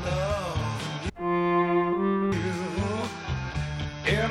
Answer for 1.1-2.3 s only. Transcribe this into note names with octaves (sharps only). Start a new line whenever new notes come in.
F3 F4
G3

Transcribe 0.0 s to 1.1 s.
loving